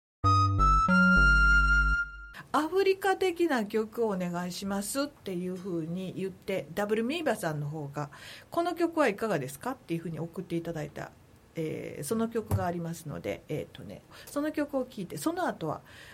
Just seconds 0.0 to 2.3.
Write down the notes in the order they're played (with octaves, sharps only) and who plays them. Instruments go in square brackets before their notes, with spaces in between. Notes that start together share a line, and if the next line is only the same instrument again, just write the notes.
[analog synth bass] G2 [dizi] D#6
[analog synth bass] G1 [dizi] E6
[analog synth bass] F#3 [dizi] F6
[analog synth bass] G1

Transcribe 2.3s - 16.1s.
アフリカ的な曲をお願いしますっていうふうに言ってダブルミーバさんの方がこの曲はいかがですかっていうふうに送っていただいたえー、その曲がありますので、えーとね、その曲を聴いてその後は